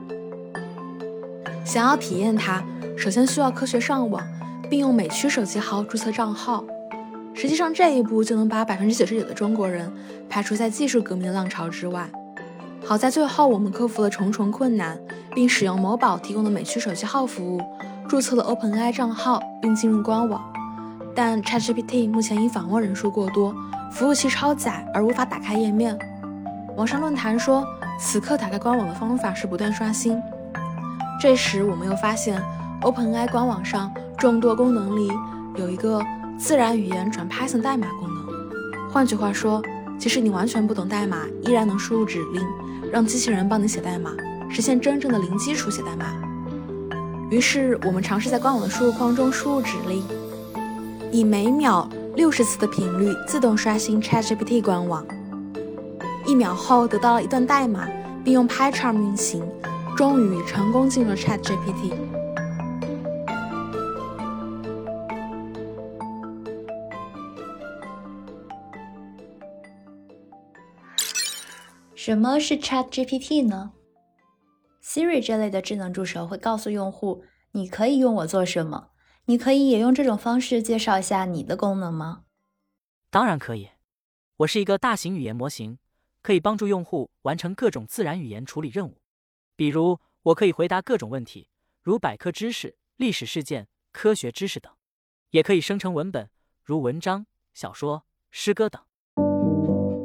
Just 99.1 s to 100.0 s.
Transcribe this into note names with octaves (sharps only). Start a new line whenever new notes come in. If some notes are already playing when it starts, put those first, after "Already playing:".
G1 D4
G2 D#3
G1